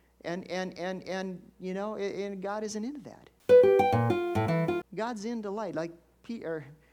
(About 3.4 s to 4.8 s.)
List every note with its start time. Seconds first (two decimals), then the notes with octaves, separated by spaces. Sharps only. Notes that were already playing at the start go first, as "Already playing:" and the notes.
3.49 B4
3.63 G4
3.79 G5
3.92 A#2
4.10 F4
4.35 A2
4.48 E3
4.68 F4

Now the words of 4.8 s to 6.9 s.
God's into light. Like Peter,